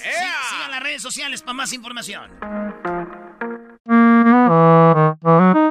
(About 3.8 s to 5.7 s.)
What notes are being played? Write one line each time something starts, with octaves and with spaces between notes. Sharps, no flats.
A#3
A#3
B3
E3
D#3
E3
F#3
D#4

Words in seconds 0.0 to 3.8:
Sí, sigan las redes sociales para más información.